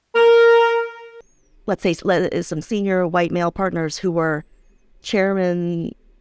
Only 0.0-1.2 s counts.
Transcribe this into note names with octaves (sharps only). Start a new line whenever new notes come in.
A#4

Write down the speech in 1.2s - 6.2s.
let's say, some senior white male partners who were chairman